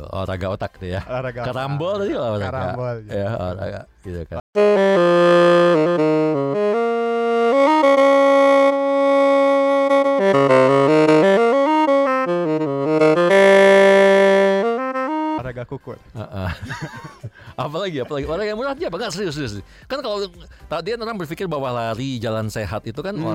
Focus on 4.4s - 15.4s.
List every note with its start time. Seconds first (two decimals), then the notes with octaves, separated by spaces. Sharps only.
4.56 G#3
4.76 G3
4.96 F3
5.75 D#3
5.86 F3
5.98 D#3
6.34 C#3
6.54 G#3
6.74 A#3
7.53 C#4
7.67 D#4
7.82 C#4
7.97 C#4
8.71 C#4
9.90 C#4
10.04 C#4
10.19 G3
10.33 C#3
10.49 C3
10.68 C#3
10.88 D#3
11.07 D#3
11.23 G3
11.37 A#3
11.53 C#4
11.67 D#4
11.87 C#4
12.06 C4
12.27 F3
12.46 D#3
12.59 D#3
12.66 C#3
12.86 D#3
13.00 D#3
13.15 F3
13.30 G3
14.63 A#3
14.78 C4
14.93 C4
15.08 D#4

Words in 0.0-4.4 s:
Olahraga otak tuh ya. Olahraga Karambol tadi olahraga. Karambol, ya. Ya, olahraga gitu kan.